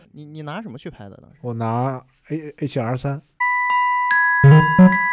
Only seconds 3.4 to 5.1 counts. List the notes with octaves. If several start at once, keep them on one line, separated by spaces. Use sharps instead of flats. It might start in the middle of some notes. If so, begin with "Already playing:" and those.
Already playing: B5 B6
B5
G#6
C#3
D#3 B5
F#3
B6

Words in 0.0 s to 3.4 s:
你你拿什么去拍的当时？我拿 A 7 R 三